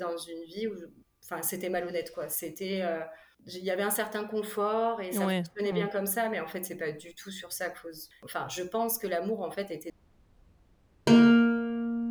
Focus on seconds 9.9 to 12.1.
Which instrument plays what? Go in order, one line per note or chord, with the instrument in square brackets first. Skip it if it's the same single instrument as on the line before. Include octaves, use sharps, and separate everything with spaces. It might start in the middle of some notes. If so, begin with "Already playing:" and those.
[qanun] A#3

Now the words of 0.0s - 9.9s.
dans une vie où enfin c'était malhonnête quoi. C'était euh, il y avait un certain confort et ça fonctionnait bien comme ça mais en fait c'est pas du tout sur ça cause enfin je pense que l'amour en fait était